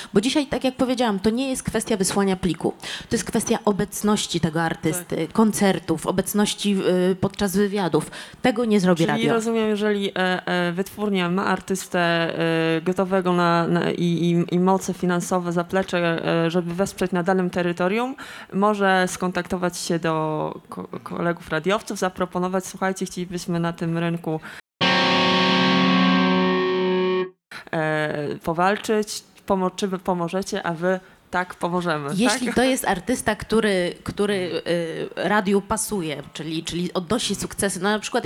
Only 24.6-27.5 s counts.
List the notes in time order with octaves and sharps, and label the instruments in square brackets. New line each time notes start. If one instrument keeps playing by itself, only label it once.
[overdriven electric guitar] F#3 C4